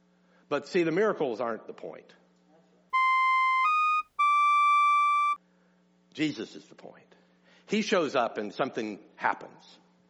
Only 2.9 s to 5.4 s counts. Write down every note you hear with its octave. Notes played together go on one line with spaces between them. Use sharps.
C6
D#6
D6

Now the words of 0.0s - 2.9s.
But see, the miracles aren't the point.